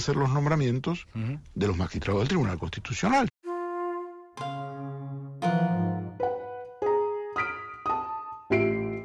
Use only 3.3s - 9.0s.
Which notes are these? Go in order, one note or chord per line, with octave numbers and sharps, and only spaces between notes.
F4
C#3 F5 C6
E3 F3 F4 A#4 F#5
G#2
B4 F#5
G#4 A#5
D#6 F6 B6 D7
A5 D#6
A1 F4 G4 E5 C7 D7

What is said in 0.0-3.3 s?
hacer los nombramientos de los magistrados del Tribunal Constitucional.